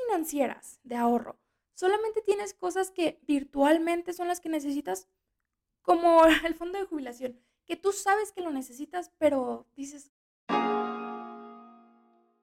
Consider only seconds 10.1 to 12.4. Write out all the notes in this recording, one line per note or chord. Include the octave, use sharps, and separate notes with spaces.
A#3 E4 F4 G#4 F#5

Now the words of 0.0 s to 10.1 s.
financieras de ahorro solamente tienes cosas que virtualmente son las que necesitas, como el fondo de jubilación, que tú sabes que lo necesitas, pero dices,